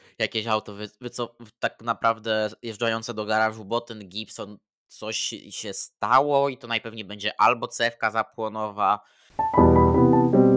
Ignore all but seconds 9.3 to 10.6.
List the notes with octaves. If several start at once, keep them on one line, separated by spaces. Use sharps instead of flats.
A5
B5
E2 B2 G3 B3 A5
B5
C3 E3 B3 B5
A5
B2 G3 C4